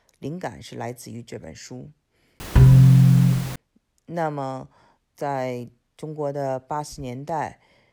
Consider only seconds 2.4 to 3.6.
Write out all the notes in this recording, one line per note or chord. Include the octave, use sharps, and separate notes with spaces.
C3 F3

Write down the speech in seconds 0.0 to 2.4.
灵感是来自于这本书。